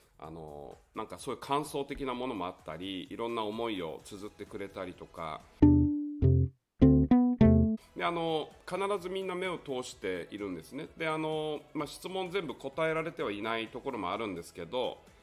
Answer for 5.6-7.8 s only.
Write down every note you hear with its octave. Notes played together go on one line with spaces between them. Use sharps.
E2 C3 D4
F2 C3
D2 D3 C4
B3
E2 C3 A3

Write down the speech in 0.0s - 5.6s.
あのなんかそういう感想的なものもあったり、いろんな思いを綴ってくれたりとか、